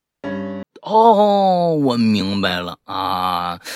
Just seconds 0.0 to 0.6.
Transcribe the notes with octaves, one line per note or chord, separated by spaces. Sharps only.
G2 C#4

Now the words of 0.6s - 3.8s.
哦，我明白了啊，